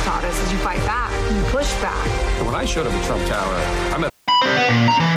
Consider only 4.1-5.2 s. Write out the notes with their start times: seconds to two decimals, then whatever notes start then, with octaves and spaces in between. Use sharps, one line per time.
4.29 B5
4.42 G3 C4
4.56 B3
4.69 A#2
4.88 C#4 A#5
5.00 E3